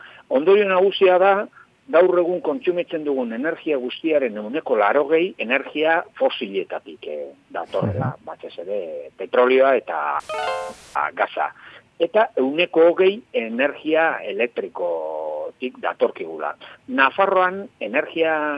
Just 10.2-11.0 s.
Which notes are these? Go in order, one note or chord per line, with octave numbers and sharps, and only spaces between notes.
A4 C5 D#5 F5 F#5